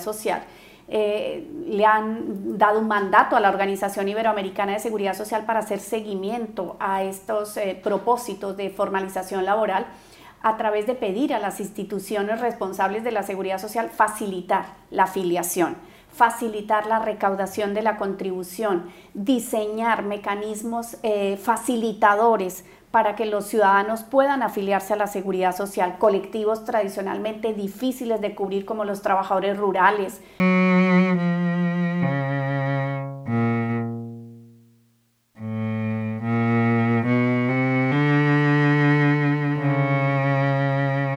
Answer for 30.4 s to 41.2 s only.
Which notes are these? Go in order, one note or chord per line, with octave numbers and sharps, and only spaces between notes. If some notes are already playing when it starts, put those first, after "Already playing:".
Already playing: F#3
F3
C#3
A#2
A2
A#2
B2
C3
D3
C#3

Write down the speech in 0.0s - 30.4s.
social. Eh, le han dado un mandato a la Organización Iberoamericana de Seguridad Social para hacer seguimiento a estos eh, propósitos de formalización laboral a través de pedir a las instituciones responsables de la seguridad social facilitar la afiliación, facilitar la recaudación de la contribución, diseñar mecanismos eh, facilitadores para que los ciudadanos puedan afiliarse a la seguridad social, colectivos tradicionalmente difíciles de cubrir como los trabajadores rurales,